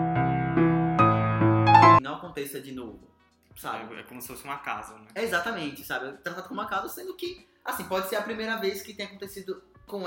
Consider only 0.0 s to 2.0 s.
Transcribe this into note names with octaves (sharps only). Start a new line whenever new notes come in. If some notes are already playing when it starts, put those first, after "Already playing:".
Already playing: C2 E3
C2
E3
A2 D#6
A2
G#5
A5
E4 C6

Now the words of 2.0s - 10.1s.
não aconteça de novo, sabe? É, é como se fosse uma casa, né? exatamente, sabe? É tratado como uma casa, sendo que Assim, pode ser a primeira vez que tem acontecido com